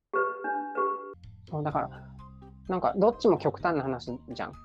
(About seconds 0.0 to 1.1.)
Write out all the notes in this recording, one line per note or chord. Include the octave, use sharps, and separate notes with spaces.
G4 B4
D4
G4 B4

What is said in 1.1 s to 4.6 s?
そうだからなんかどっちも極端な話じゃん。